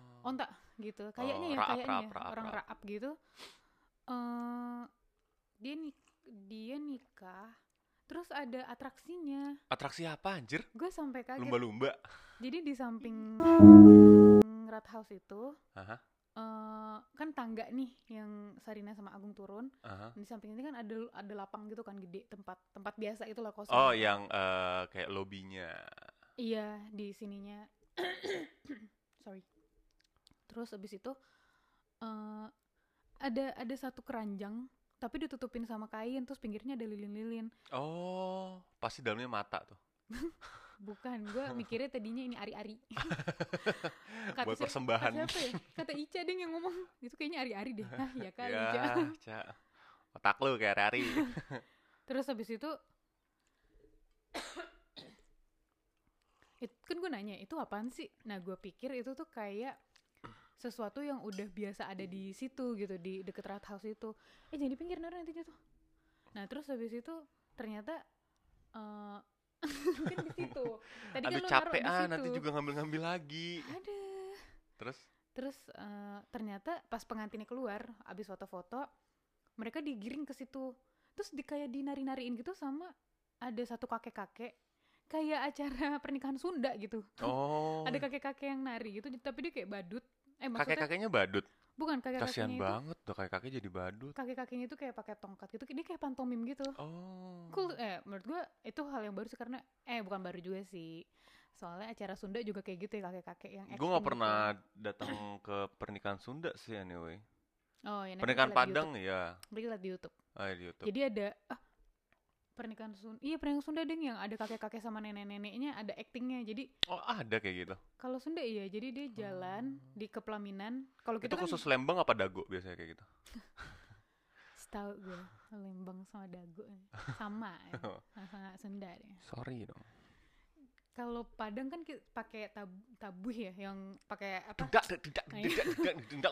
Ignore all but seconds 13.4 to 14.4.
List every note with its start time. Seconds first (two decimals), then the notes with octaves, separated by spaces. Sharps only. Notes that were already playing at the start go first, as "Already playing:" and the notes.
Already playing: E4
13.59 G#2
13.84 G#4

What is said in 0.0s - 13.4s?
onta gitu. Kayaknya ya Raap, kayaknya Raap, ya. Raap, orang Raap. raap gitu. Eh dia nik dia nikah. Terus ada atraksinya. Atraksi apa anjir? Gue sampai kaget. Lumba-lumba. Jadi di samping